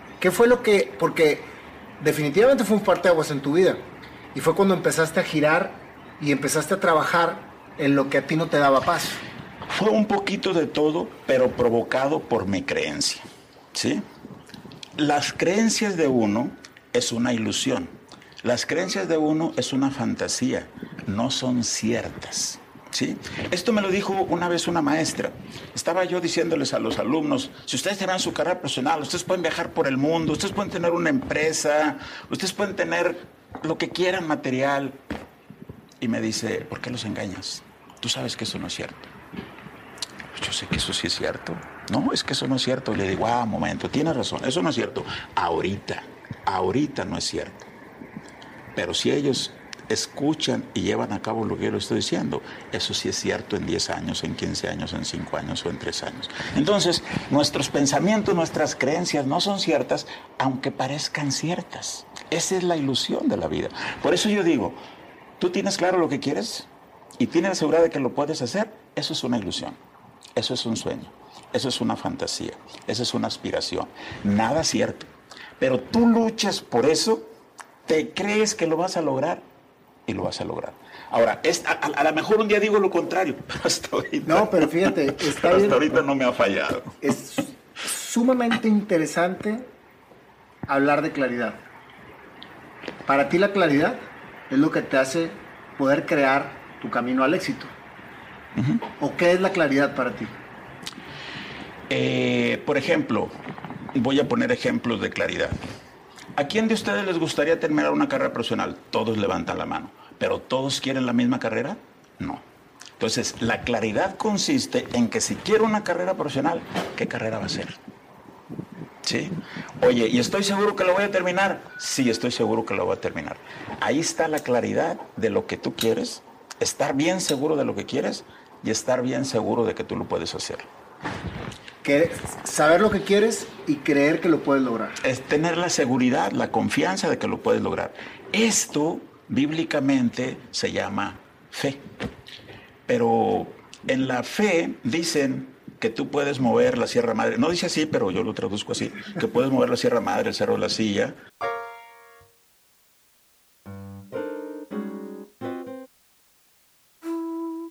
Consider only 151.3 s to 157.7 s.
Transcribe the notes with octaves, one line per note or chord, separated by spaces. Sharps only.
A#4 C#5 F5 D6
G2
D4 D#4 A4 A#4 C5 D#5
G3 G#3 C#4 D#4 F#4 G#4
C4 F4 F#4 A#4 B4 D#5
C4
E4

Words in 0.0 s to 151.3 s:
¿Qué fue lo que.? Porque definitivamente fue un parteaguas en tu vida. Y fue cuando empezaste a girar y empezaste a trabajar en lo que a ti no te daba paz. Fue un poquito de todo, pero provocado por mi creencia. ¿Sí? Las creencias de uno es una ilusión. Las creencias de uno es una fantasía, no son ciertas. ¿Sí? Esto me lo dijo una vez una maestra. Estaba yo diciéndoles a los alumnos, si ustedes tienen su carrera profesional, ustedes pueden viajar por el mundo, ustedes pueden tener una empresa, ustedes pueden tener lo que quieran material. Y me dice, ¿por qué los engañas? Tú sabes que eso no es cierto. Pues Yo sé que eso sí es cierto. No, es que eso no es cierto. Le digo, ah, momento, tienes razón, eso no es cierto. Ahorita, ahorita no es cierto. Pero si ellos escuchan y llevan a cabo lo que yo les estoy diciendo, eso sí es cierto en 10 años, en 15 años, en 5 años o en 3 años. Entonces, nuestros pensamientos, nuestras creencias no son ciertas, aunque parezcan ciertas. Esa es la ilusión de la vida. Por eso yo digo, ¿tú tienes claro lo que quieres? ¿Y tienes la seguridad de que lo puedes hacer? Eso es una ilusión. Eso es un sueño. Eso es una fantasía. Eso es una aspiración. Nada cierto. Pero tú luchas por eso, te crees que lo vas a lograr y lo vas a lograr. Ahora, es, a, a- a lo mejor un día digo lo contrario, pero hasta ahorita, No, pero fíjate, está bien. hasta ahorita no me ha fallado. Es sumamente interesante hablar de claridad. Para ti la claridad es lo que te hace poder crear tu camino al éxito. ¿O qué es la claridad para ti? Eh, por ejemplo, voy a poner ejemplos de claridad. ¿A quién de ustedes les gustaría terminar una carrera profesional? Todos levantan la mano. ¿Pero todos quieren la misma carrera? No. Entonces, la claridad consiste en que si quiero una carrera profesional, ¿qué carrera va a ser? ¿Sí? Oye, ¿y estoy seguro que lo voy a terminar? Sí, estoy seguro que lo voy a terminar. Ahí está la claridad de lo que tú quieres, estar bien seguro de lo que quieres y estar bien seguro de que tú lo puedes hacer. Que saber lo que quieres y creer que lo puedes lograr. es tener la seguridad, la confianza de que lo puedes lograr. Esto bíblicamente se llama fe. Pero en la fe dicen que tú puedes mover la Sierra Madre. No dice así, pero yo lo traduzco así. Que puedes mover la Sierra Madre, el Cerro de la Silla,